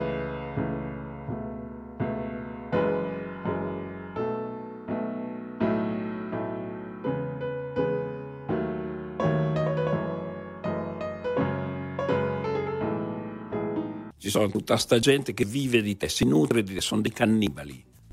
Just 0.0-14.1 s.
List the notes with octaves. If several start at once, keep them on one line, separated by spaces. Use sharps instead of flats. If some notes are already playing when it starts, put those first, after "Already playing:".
Already playing: C#2 C#3 E3 A3 B4
C#2 C#3 E3 A3
C#2 B2 A3
C#2 B2 A3
F#1 F#2 E3 G#3 B4
F#1 F#2 E3 G#3
B1 B2 A3 A4
B1 B2 A3
B1 A2 F#3 A3
B1 A2 F#3 A3
E2 C#3 G#3 B4
B4
E2 C#3 G#3 B4
D#2 D#3 F#3 A3
D#2 D#3 F#3 A3 C#5
D#5
C#5
B4
C#5
F#1 F#2 E3 A3
F#1 F#2 E3 A3 D#5
D#5
B4
F#2 C#3 G#3 C#5
C#5
F#2 C#3 G#3 B4
A4
G#4
A4
B1 A2 E3 G#3
B1 A2 E3 G#3 G#4
D#4